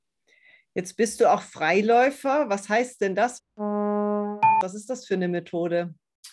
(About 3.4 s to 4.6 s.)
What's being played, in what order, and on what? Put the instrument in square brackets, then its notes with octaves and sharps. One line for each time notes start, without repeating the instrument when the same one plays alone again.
[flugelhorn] G#3
[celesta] A5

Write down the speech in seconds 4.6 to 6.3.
Was ist das für eine Methode?